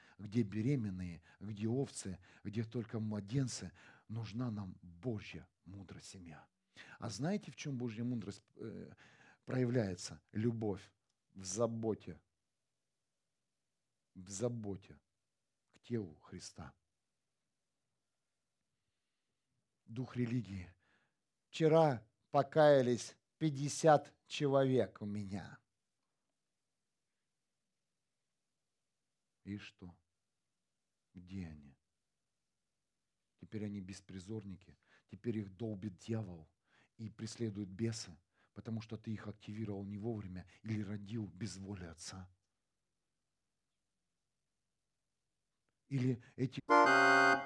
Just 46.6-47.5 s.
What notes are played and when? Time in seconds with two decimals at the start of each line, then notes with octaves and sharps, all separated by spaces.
46.70 D4 F4 A#4 C6
46.86 C3 C#4 F5 D#6 F#6 G6